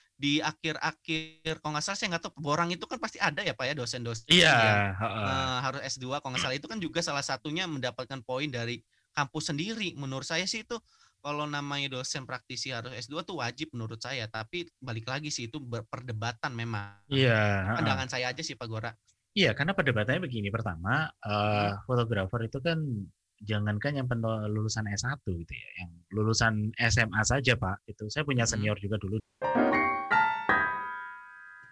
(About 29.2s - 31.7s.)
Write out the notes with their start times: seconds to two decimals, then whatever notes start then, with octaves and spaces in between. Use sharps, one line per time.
29.42 C5 D5 A#5
29.55 A#3 B3 C#4 D#4 F4 G4
29.71 G5 C#6 A#6 C7 C#7
30.11 A5 A#5 F6 A#6 B6
30.49 B5 D#6 G6 G#6 A#6 B6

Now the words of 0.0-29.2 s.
di akhir-akhir kalau nggak salah saya nggak tahu borang itu kan pasti ada ya Pak ya dosen-dosen iya, yang uh, harus S2 kalau nggak salah itu kan juga salah satunya mendapatkan poin dari kampus sendiri. Menurut saya sih itu kalau namanya dosen praktisi harus S2 tuh wajib menurut saya, tapi balik lagi sih itu perdebatan memang. Iya. Pandangan saya aja sih Pak Gora. Iya, karena perdebatannya begini. Pertama, uh, fotografer itu kan jangankan yang lulusan S1 gitu ya, yang lulusan SMA saja Pak, itu saya punya senior juga dulu